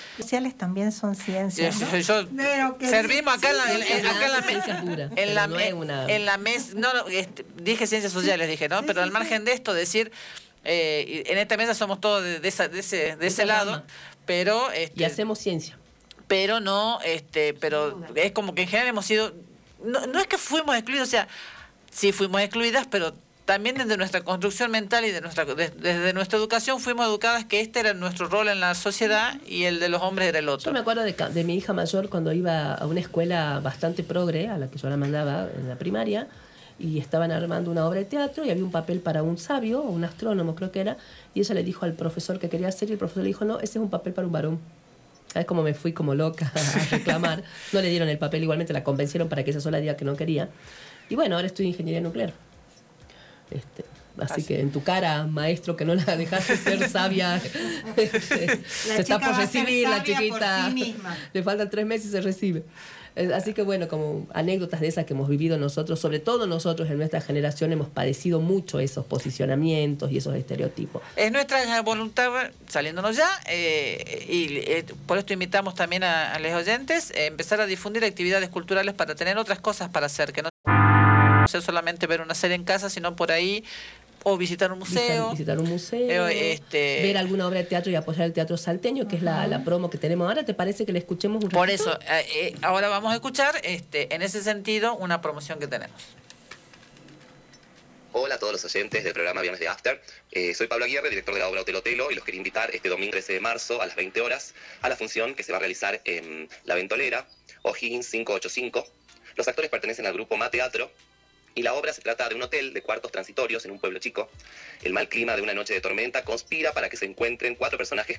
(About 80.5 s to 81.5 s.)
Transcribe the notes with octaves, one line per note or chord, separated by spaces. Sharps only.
G#2 D3 G3 B3 D4 F4